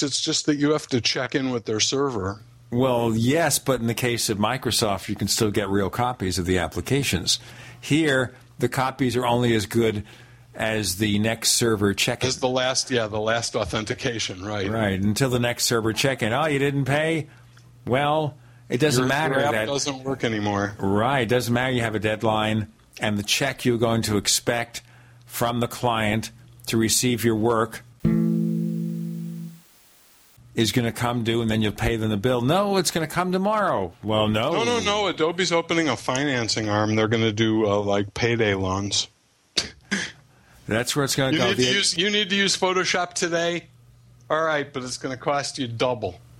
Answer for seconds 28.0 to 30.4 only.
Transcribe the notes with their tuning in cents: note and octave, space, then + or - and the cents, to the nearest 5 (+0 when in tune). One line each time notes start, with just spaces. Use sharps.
E3 +35 A3 +0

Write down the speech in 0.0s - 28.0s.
It's just that you have to check in with their server. Well, yes, but in the case of Microsoft, you can still get real copies of the applications. Here, the copies are only as good as the next server check-in. As the last, yeah, the last authentication, right? Right. Until the next server check-in. Oh, you didn't pay? Well, it doesn't your, matter. Your app that doesn't work anymore. Right. It doesn't matter. You have a deadline, and the check you're going to expect from the client to receive your work